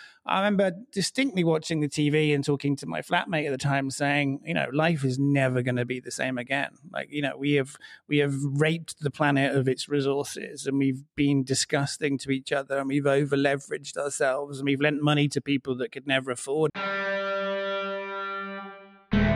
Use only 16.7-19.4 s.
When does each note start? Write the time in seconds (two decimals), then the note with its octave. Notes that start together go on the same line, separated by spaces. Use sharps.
16.76 G3
19.13 D#1 D2 G#3 A3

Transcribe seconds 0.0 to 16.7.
I remember distinctly watching the TV and talking to my flatmate at the time, saying, you know, life is never going to be the same again. Like, you know, we have we have raped the planet of its resources, and we've been disgusting to each other, and we've over leveraged ourselves, and we've lent money to people that could never afford